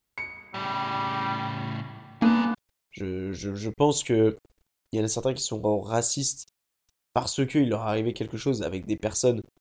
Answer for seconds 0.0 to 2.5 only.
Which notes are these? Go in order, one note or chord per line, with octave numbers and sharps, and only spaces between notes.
C#7
A2 C#3 G3
A#3 B3 D4 G#4 A#4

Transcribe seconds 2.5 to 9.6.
Je pense que il y en a certains qui sont racistes parce qu'il leur est arrivé quelque chose avec des personnes